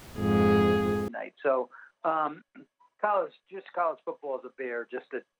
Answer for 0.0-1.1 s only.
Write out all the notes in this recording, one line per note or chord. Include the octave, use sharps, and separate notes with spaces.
F2 G#2 G#4